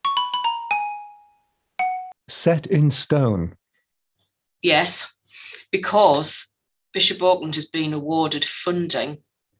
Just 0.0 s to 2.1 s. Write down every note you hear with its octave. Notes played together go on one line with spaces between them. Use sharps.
C#6
B5
B5
A#5
G#5
F#5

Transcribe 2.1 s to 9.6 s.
set in stone? Yes, because Bishop Auckland has been awarded funding